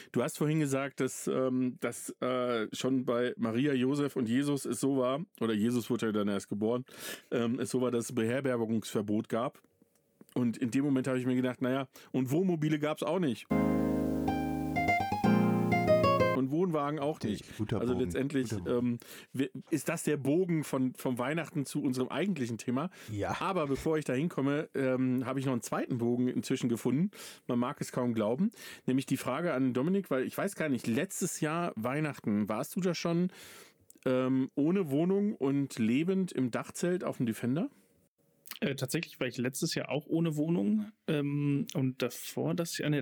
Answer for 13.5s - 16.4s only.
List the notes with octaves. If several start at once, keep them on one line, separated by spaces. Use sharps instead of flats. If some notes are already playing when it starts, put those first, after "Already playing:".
Already playing: D#2 D#3 G#3 C4 F5
G5
F5
F5
G5
G#5
A#2 F3 G#3 C4 F4 G5
F5
D#5
C#5
C5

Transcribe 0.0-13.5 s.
Du hast vorhin gesagt, dass ähm, das äh, schon bei Maria, Josef und Jesus es so war, oder Jesus wurde ja dann erst geboren, ähm, es so war, dass es Beherbergungsverbot gab. Und in dem Moment habe ich mir gedacht, naja, und Wohnmobile gab es auch nicht